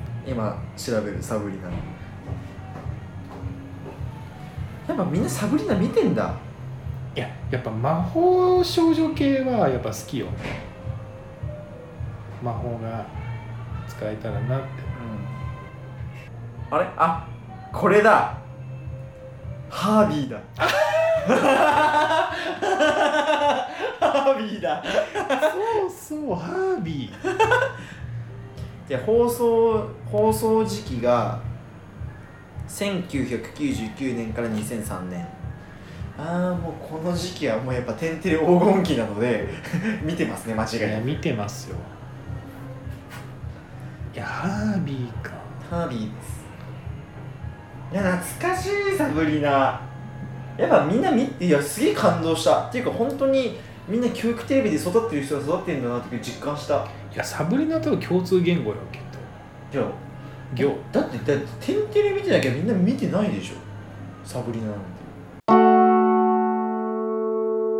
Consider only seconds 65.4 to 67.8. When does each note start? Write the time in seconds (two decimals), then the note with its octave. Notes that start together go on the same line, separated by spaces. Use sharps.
65.48 A3 F#4 F#5